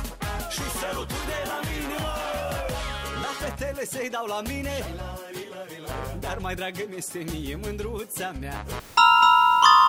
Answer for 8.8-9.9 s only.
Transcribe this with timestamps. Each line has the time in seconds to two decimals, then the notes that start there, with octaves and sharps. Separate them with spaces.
8.97 A#5 B5 E6 F6 F7
9.22 B5 E6
9.62 C6 C#6 D#6 A6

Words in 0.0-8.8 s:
de la mine! La fetele se dau la mine mai dragă mi-este mie mândruța mea.